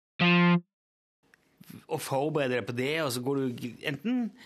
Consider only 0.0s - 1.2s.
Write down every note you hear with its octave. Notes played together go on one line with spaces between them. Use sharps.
F3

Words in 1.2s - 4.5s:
og forbereder deg på det, og så går du enten